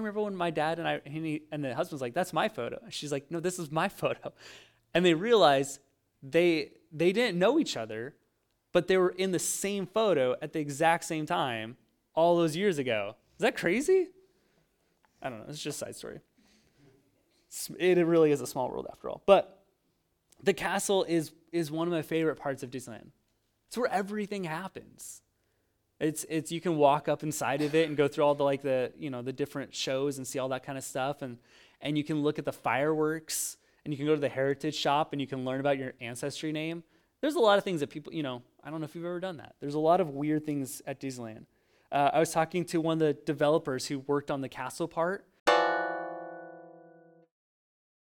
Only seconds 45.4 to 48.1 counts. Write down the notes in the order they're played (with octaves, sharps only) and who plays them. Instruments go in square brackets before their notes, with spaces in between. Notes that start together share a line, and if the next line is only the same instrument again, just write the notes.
[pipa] E3 F3 F#4 D5